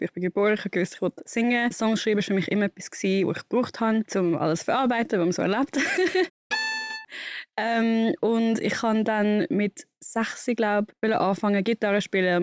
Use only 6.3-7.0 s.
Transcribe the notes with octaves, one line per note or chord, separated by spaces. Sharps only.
A5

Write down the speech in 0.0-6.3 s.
Ich bin geboren, ich habe gewusst, ich wollte singen. Songs schreiben war für mich immer etwas, gewesen, was ich gebraucht habe, um alles zu verarbeiten, was man so erlebt.